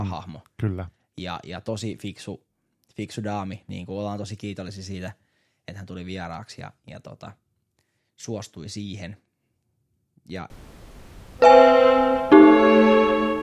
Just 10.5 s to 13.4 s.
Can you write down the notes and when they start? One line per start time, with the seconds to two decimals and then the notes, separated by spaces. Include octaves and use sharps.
11.42 C4 B4 E5 G#5
12.32 A3 D#4 G4 C#5